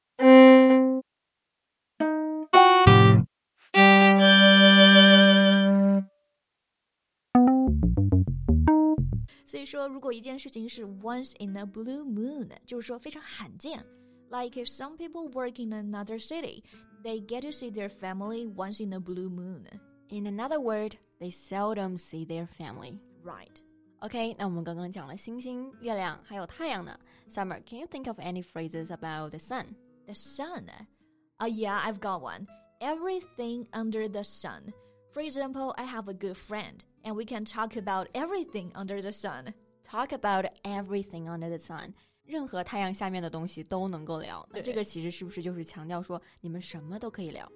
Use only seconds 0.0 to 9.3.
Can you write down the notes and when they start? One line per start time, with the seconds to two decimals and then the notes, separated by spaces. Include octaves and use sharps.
0.21 C4
2.00 D#4
2.54 F4 F#4 F#5 G5
2.87 F1 A2 G4
3.76 G3 G4
4.19 D5 G6
7.35 B3
7.47 C4
7.67 D2
7.83 A#1
7.97 G2
8.12 F#2
8.28 F1
8.49 D#2
8.68 D#4
8.98 F1
9.13 D1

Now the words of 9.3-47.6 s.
所以说，如果一件事情是 once in a blue moon，就是说非常罕见。Like if some people work in another city, they get to see their family once in a blue moon. In another word, they seldom see their family. Right. OK，那我们刚刚讲了星星、月亮还有太阳呢。Summer, can you think of any phrases about the sun? The sun. Uh, yeah, I've got one. Everything under the sun. For example, I have a good friend, and we can talk about everything under the sun. Talk about everything under the sun. 任何太阳下面的东西都能够聊。那这个其实是不是就是强调说你们什么都可以聊？